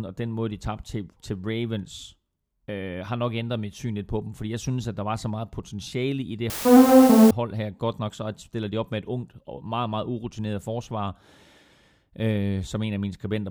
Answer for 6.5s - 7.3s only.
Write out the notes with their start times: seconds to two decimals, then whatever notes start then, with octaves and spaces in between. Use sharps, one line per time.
6.65 B3
6.76 C4
7.09 A3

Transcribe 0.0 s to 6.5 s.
og den måde, de tabte til, til Ravens, øh, har nok ændret mit syn lidt på dem, fordi jeg synes, at der var så meget potentiale i det